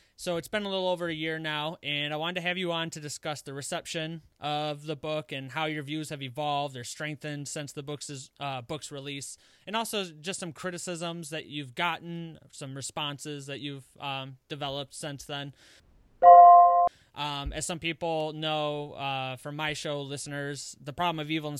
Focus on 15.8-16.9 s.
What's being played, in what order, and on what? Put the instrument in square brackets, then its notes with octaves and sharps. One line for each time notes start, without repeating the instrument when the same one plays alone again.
[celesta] C5 F5 C6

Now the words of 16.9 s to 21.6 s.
Um, as some people know uh, from my show listeners, the problem of evil and